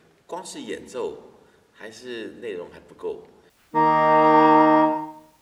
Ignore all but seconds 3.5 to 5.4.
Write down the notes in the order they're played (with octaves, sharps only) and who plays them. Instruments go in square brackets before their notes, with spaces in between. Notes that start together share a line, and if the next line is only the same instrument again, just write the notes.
[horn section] D#3 A#3 D#4 [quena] A#5